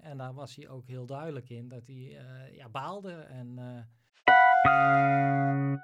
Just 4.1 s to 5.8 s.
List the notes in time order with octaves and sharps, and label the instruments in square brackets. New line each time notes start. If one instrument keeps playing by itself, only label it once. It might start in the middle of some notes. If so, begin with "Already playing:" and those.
[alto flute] F5 [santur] F#5 [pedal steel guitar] B5
[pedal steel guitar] C#3 D#6 F6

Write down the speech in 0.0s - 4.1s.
En daar was hij ook heel duidelijk in dat hij ja, baalde en